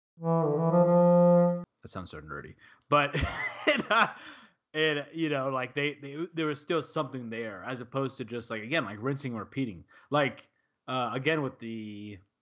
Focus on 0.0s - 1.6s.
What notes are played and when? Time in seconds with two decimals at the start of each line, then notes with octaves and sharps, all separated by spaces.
0.20 E3
0.46 D3
0.58 E3
0.71 F3
0.84 F3